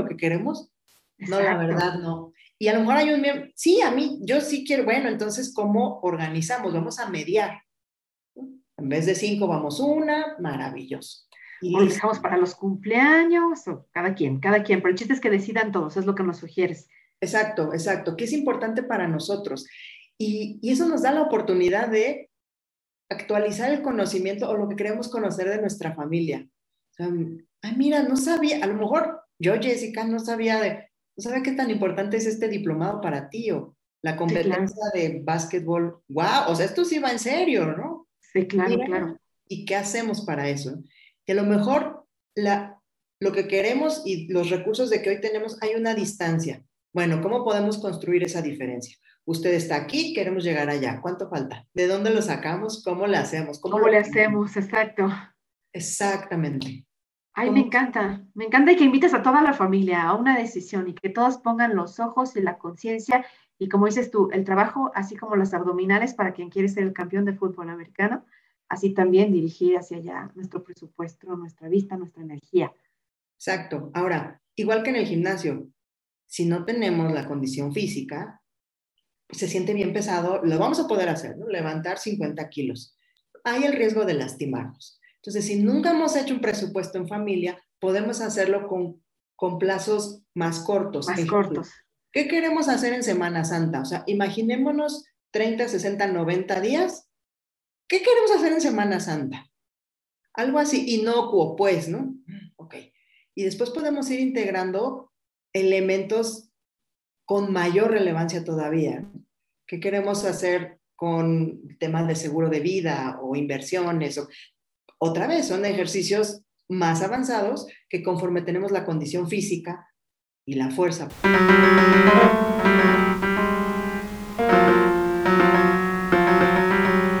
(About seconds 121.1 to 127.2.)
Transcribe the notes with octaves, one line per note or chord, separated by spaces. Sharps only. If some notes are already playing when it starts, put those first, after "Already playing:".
G3
F#3
G3
F#3
F#3
G3
G#3
A#3
A3
F#3
G3
F#3
G3
F#3
G3
G#3
A#3
F#3
F3
F3
F#3
F3
F#3
F3
F#3
F3
F#3
G3
F#3